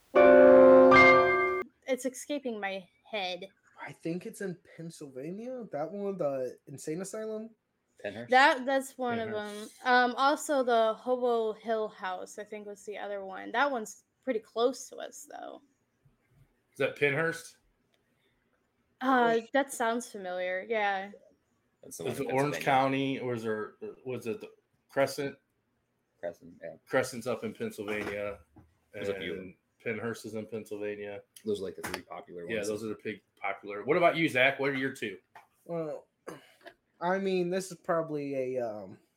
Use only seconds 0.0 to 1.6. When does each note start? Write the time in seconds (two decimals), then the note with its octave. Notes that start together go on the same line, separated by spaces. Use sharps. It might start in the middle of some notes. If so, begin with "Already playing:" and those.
0.15 F3 C4 F#4 D5
0.91 D6 G6 C7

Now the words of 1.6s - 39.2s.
it's escaping my head. I think it's in Pennsylvania. That one, the insane asylum. Pennhurst. That that's one of them. Um, also the Hobo Hill House, I think was the other one. That one's pretty close to us though. Is that Pennhurst? Uh, that sounds familiar. Yeah. That's the one Is it Orange County or is there was it the Crescent? Crescent. Yeah, Crescent's up in Pennsylvania. There's a few and Pennhurst is in Pennsylvania. those are like the three popular ones. Yeah, those are the big popular. What about you, Zach? What are your two? Well, I mean, this is probably a um,